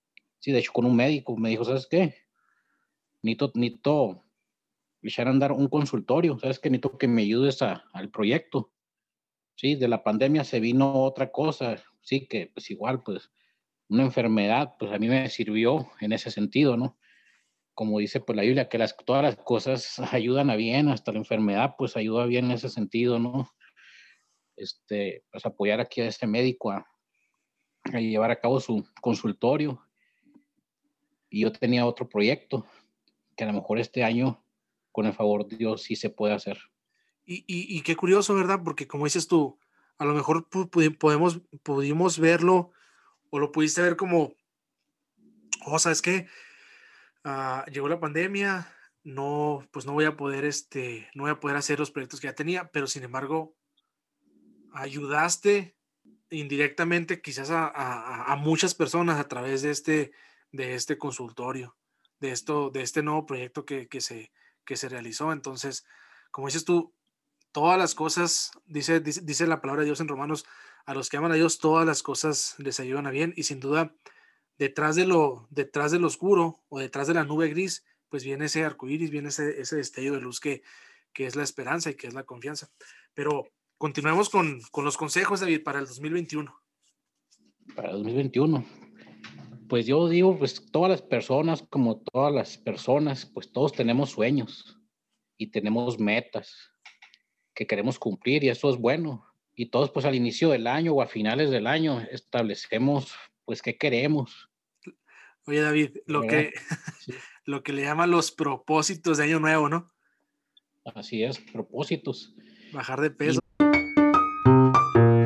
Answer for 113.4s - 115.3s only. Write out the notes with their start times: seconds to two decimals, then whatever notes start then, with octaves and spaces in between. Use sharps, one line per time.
113.60 D4
113.73 C#7
113.97 D4
114.14 D#6
114.45 C3
114.74 D6
114.95 A#2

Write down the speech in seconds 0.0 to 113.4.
Sí, de hecho con un médico me dijo, ¿sabes qué? Necesito, necesito echar a andar un consultorio, ¿sabes qué? Necesito que me ayudes al proyecto. Sí, de la pandemia se vino otra cosa, sí, que pues igual, pues una enfermedad, pues a mí me sirvió en ese sentido, ¿no? Como dice pues la Biblia, que las, todas las cosas ayudan a bien, hasta la enfermedad pues ayuda bien en ese sentido, ¿no? Este, pues apoyar aquí a este médico a, llevar a cabo su consultorio. Y yo tenía otro proyecto que a lo mejor este año, con el favor de Dios, sí se puede hacer. Y, y, qué curioso, ¿verdad? Porque como dices tú, a lo mejor podemos, pudimos verlo o lo pudiste ver como, oh, ¿sabes qué? Ah, llegó la pandemia, no, pues no voy a poder, este, no voy a poder hacer los proyectos que ya tenía, pero sin embargo, ayudaste indirectamente quizás a, muchas personas a través de este, de este consultorio, de, esto, de este nuevo proyecto que, se, que se realizó. Entonces, como dices tú, todas las cosas, dice, dice, la palabra de Dios en Romanos, a los que aman a Dios, todas las cosas les ayudan a bien y sin duda, detrás de lo, detrás de lo oscuro o detrás de la nube gris, pues viene ese arco iris, viene ese, ese destello de luz que, que es la esperanza y que es la confianza. Pero continuemos con, con los consejos, David, para el 2021. Para el 2021. Pues yo digo, pues todas las personas, como todas las personas, pues todos tenemos sueños y tenemos metas que queremos cumplir y eso es bueno. Y todos pues al inicio del año o a finales del año establecemos pues qué queremos. Oye David, lo que, lo que le llaman los propósitos de año nuevo, ¿no? Así es, propósitos. Bajar de peso.